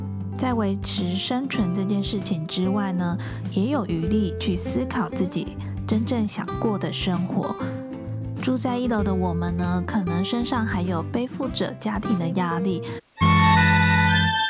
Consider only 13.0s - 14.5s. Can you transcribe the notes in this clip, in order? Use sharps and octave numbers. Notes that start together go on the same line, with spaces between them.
F#2 E3 G#3 A5 C#6 A#6
B4
A5 G6 A6